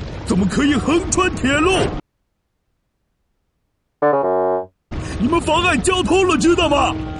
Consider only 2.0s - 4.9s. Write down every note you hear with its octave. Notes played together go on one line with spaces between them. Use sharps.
D3
C#3
F#2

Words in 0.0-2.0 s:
怎么可以横穿铁路？